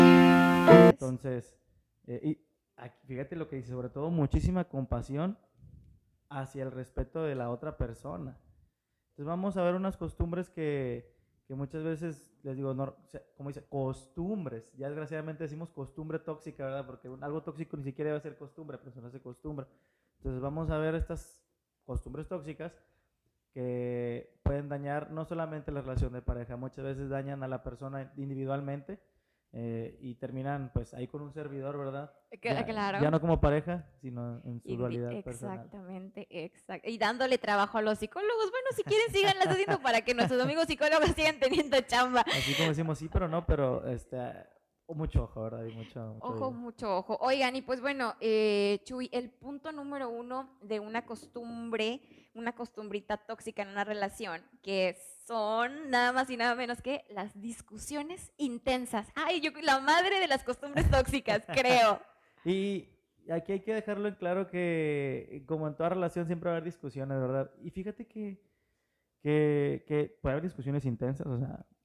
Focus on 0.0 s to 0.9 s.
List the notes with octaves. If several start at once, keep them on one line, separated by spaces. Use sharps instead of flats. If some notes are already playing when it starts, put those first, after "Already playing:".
Already playing: F3 C4 F4
F3 A#3 E4